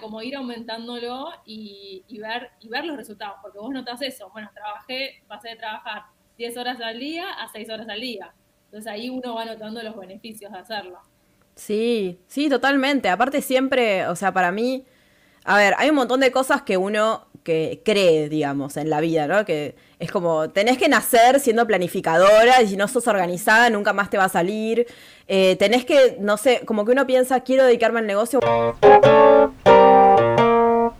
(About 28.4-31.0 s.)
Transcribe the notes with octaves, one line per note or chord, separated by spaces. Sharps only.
A#2 A#3
G#3 C4 C#4 G#5
A3 C#4 D4 C#5
G3 C4 A#4 D5
A#2
A#3 E5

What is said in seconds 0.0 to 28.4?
como ir aumentándolo y, ver, y ver los resultados, porque vos notas eso, bueno, trabajé, pasé de trabajar 10 horas al día a 6 horas al día. Entonces ahí uno va notando los beneficios de hacerlo. Sí, sí, totalmente. Aparte siempre, o sea, para mí A ver, hay un montón de cosas que uno que cree, digamos, en la vida, ¿no? Que es como, tenés que nacer siendo planificadora y si no sos organizada nunca más te va a salir. Eh, tenés que, no sé, como que uno piensa, quiero dedicarme al negocio,